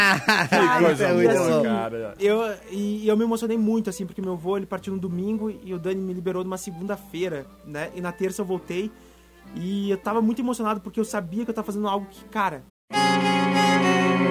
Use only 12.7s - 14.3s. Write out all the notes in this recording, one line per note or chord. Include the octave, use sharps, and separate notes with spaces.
C3 F#3 C#4 G#4
G#4
G#4
F#4